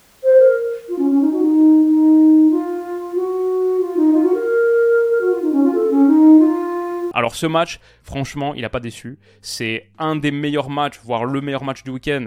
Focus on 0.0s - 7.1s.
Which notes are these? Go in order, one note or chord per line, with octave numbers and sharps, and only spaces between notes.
C5
A#4
F4
C#4
C#4
D#4
F#4
D#4
D#4
F4
F#4
F4
D#4
F4
F#4
A#4
A#4
F#4
F4
D#4
C#4
F4
A4
C#4
D#4
F4